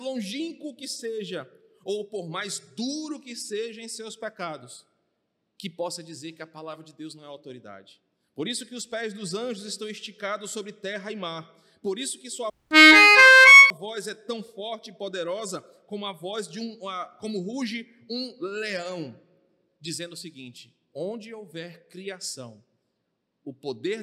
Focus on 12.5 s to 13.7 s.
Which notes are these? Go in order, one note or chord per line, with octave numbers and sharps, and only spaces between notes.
D#4
G#4
C5
C#6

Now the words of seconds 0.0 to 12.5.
longínquo que seja, ou por mais duro que seja em seus pecados, que possa dizer que a palavra de Deus não é autoridade. Por isso que os pés dos anjos estão esticados sobre terra e mar. Por isso que sua